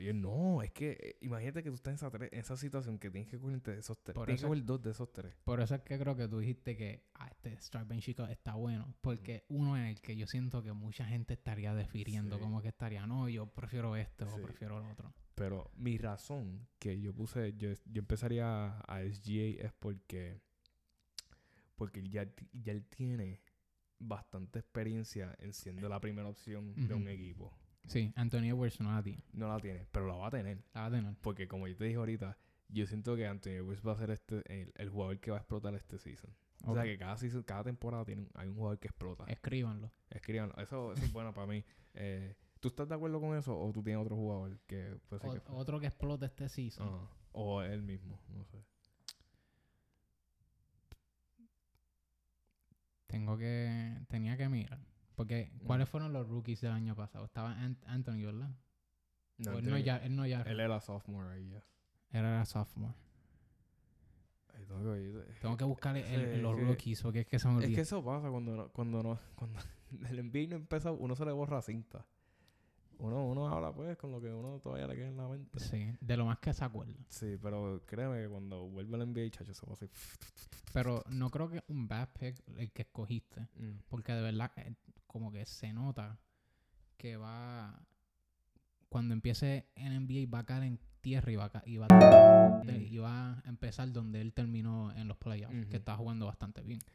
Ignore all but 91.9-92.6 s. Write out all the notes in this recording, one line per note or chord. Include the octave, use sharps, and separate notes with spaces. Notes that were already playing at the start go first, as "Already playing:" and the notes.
Already playing: A2 F#3 A3
D#5
E5